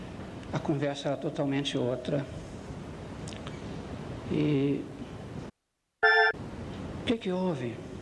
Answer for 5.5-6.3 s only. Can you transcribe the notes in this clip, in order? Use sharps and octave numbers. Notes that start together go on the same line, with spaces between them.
A4 F5 G5 A6